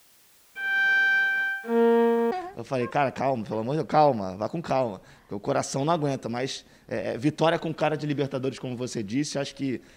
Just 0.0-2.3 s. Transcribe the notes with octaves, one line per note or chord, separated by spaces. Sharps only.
G5
A#3